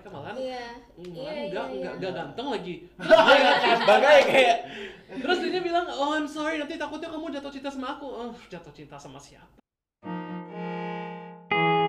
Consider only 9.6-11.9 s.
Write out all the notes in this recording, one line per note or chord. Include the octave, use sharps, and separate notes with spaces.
F3 A#3 D#4
F3 G#3 A#4
E3 G#4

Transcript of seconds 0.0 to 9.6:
Iya. Malahan Iya, enggak, iya, enggak, iya. enggak ganteng lagi. makanya kayak Terus dia bilang, oh I'm sorry nanti takutnya kamu jatuh cinta sama aku. Oh, jatuh cinta sama siapa?